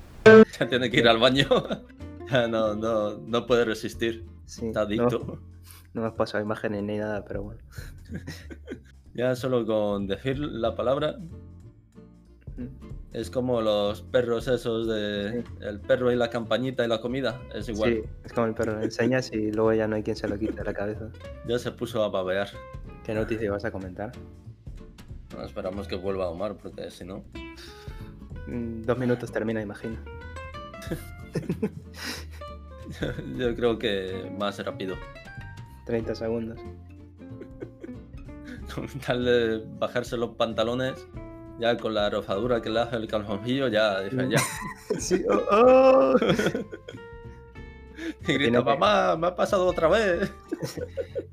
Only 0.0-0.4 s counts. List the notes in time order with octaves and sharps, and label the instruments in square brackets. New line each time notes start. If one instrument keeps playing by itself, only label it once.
[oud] A3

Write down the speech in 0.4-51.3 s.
Ya tiene que ir al baño. Ya no, no, no puede resistir. Sí, Está adicto. no me has pasado imágenes ni nada, pero bueno. Ya solo con decir la palabra es como los perros esos de el perro y la campañita y la comida. Es igual. Sí, es como el perro, le enseñas y luego ya no hay quien se lo quite de la cabeza. Ya se puso a babear. ¿Qué noticia vas a comentar? Bueno, esperamos que vuelva a Omar, porque si no. Mm, Dos minutos termina, imagino. Yo creo que más rápido. 30 segundos. Con tal de bajarse los pantalones, ya con la rozadura que le hace el calzoncillo, ya dice ya. Sí, oh, oh. Y grita, que- mamá, me ha pasado otra vez.